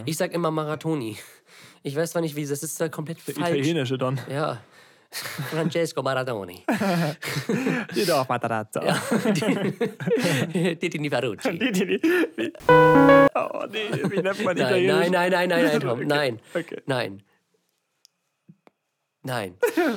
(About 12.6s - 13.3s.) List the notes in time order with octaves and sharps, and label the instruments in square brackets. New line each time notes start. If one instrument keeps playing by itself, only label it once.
[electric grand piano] D#3 B4
C#4
C#5